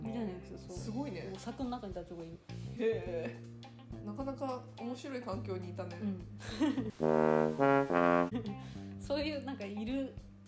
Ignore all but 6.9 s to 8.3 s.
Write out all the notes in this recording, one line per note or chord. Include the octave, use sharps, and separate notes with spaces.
D#2
C#3
F2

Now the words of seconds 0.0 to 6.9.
みたいなやつそう。すごいね。柵の中にダチョウがいる。へえ。なかなか面白い環境にいたね、うん。